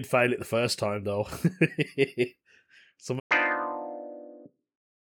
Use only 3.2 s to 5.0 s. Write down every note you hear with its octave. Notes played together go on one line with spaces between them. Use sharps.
B3 D4 D#4 F4 C5 D5